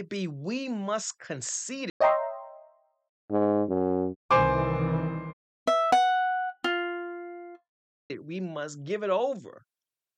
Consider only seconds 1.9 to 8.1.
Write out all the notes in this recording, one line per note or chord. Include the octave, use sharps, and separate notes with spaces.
C#5 D#5 E5 G5 A#5 C6
G#2
F#2
C2 D#3 E3 C5 G#5 D6
E5
F#5
F4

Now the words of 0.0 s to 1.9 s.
be, we must concede